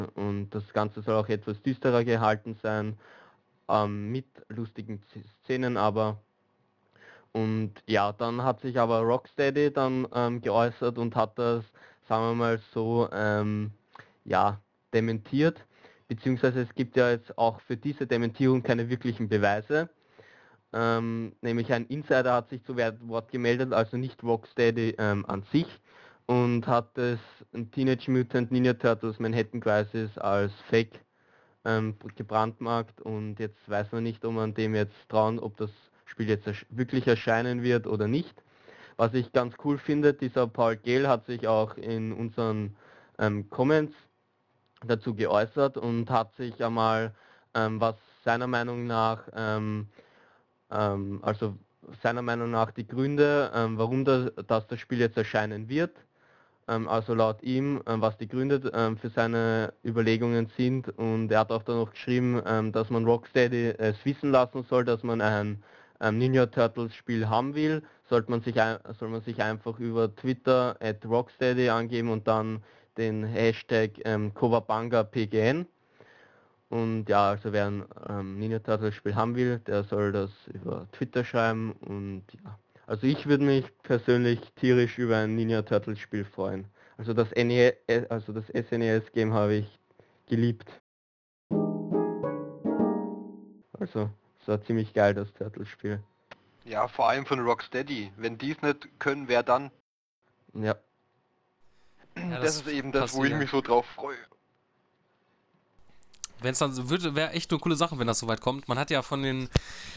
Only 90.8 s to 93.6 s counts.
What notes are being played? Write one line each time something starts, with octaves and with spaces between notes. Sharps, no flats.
E3 G#3 D4 D#4 G4
F3 A3 C#4 D#4 G4 G#4
D3 B4 C#5
A3 C#4 D#4 G4 A#4
G3 A3 A#3 D#4 G4 G#4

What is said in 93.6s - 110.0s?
Also es war ziemlich geil, das Turtles-Spiel. Ja, vor allem von Rocksteady. Wenn die es nicht können, wer dann? Ja. ja das, das, ist eben das, wo ich mich so drauf freue. Wenn es dann würde, wäre echt eine coole Sache, wenn das soweit kommt. Man hat ja von den